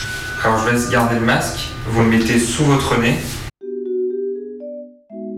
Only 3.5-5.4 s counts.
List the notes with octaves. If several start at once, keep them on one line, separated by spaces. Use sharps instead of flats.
B3 D4 F#4 G4
F#4
G4
G#4
D5
G#3 B3 D#4 F#4 E5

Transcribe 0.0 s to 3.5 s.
Alors je laisse garder le masque. Vous le mettez sous votre nez.